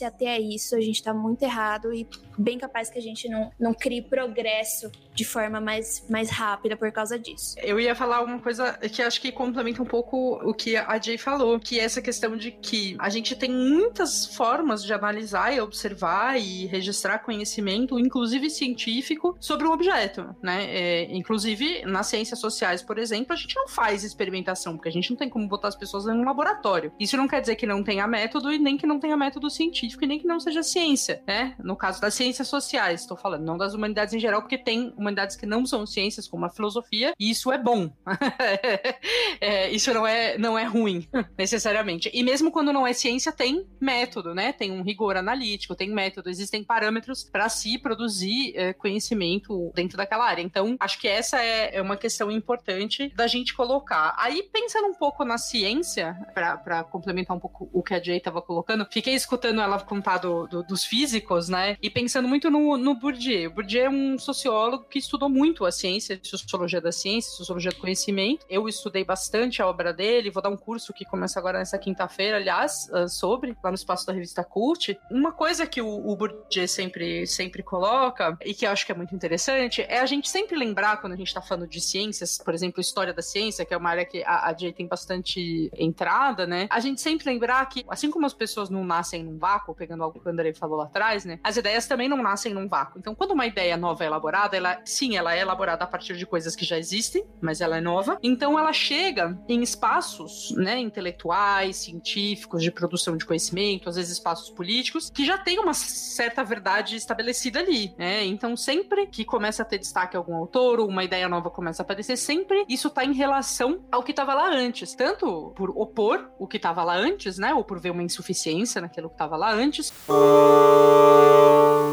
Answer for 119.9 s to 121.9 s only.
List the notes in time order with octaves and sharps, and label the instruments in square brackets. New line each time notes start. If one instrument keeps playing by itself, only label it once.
[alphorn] D3 [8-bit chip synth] G#4 C#6 D6